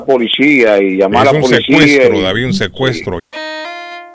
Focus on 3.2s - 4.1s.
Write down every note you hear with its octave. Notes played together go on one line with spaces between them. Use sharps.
D#4
F4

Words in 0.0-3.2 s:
la policía y llamar es a la un policía. secuestro, y- David, un secuestro.